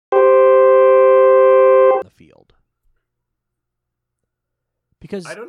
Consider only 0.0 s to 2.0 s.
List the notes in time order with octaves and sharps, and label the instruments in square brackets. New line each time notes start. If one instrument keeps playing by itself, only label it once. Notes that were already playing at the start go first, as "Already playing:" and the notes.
[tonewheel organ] G4 C5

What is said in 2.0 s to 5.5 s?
the field because I don't